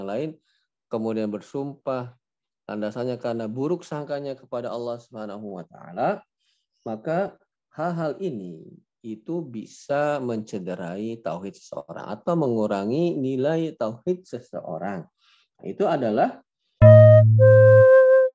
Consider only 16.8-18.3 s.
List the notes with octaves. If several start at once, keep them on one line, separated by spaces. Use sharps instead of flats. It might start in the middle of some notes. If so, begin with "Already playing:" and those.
A2 D#5
C5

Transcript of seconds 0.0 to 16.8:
lain, kemudian bersumpah landasannya karena buruk sangkanya kepada Allah Subhanahu wa taala, maka hal-hal ini itu bisa mencederai tauhid seseorang atau mengurangi nilai tauhid seseorang. Itu adalah